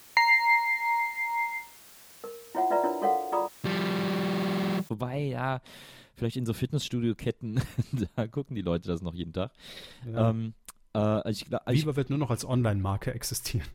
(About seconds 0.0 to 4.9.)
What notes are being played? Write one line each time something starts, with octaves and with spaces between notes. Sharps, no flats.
A#5 C7
A#4
E4 F4 C#5 E5 F#5
F4 B4 D5 E5 A#5
D4 E4 F4 A#4 C#5
F#4 A4 A#4 C#5 F5 F#5
F4 G#4 D5 A#5 B5 D#6
F3 G3